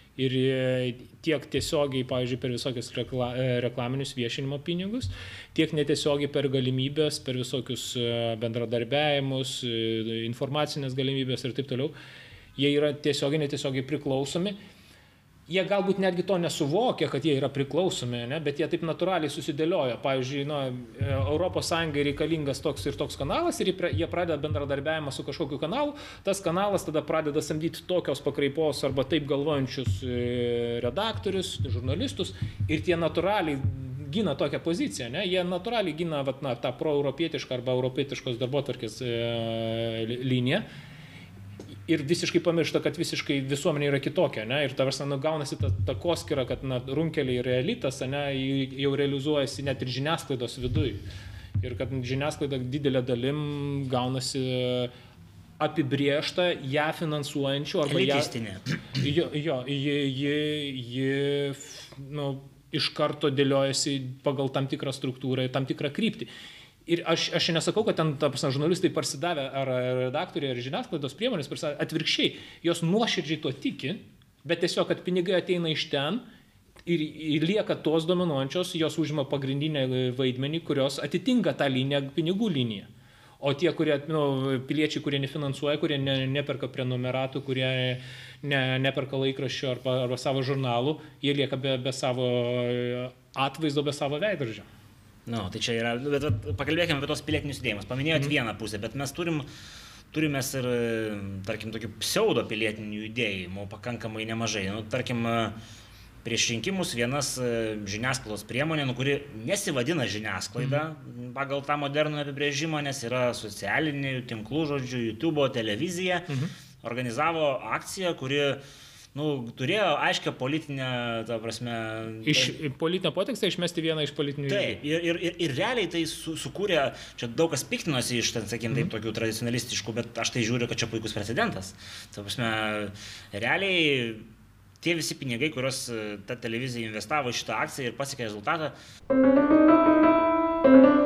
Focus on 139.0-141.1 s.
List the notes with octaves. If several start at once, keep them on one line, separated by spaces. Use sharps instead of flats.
C4
C#4
D4
D#4
E4
D#4
E4
C4
C#4
D4